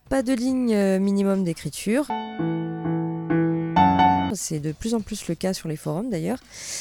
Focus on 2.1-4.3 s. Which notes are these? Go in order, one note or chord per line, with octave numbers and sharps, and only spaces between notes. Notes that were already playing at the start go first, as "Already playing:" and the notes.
Already playing: A3 F#5 A5
E3
E3
E3
F#2 F#5 A5
F#5 A5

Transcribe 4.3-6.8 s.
C'est de plus en plus le cas sur les forums d'ailleurs.